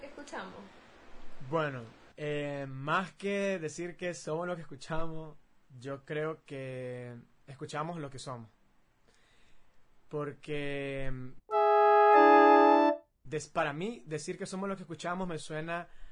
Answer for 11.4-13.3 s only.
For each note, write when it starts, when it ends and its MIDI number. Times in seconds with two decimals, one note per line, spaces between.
11.52 12.85 68
11.52 12.14 76
12.14 12.89 62
12.14 12.89 64
12.14 12.89 81